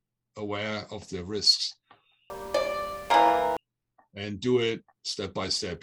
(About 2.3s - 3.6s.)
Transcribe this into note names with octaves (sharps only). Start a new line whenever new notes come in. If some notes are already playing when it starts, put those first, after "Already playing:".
Already playing: G3 A#3
D5
E3 A#3 A#4